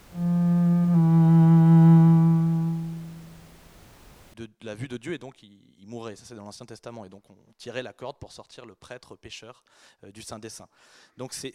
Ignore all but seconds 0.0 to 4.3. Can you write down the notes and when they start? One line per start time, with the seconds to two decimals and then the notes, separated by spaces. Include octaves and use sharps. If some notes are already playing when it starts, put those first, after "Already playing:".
0.14 F3
0.94 E3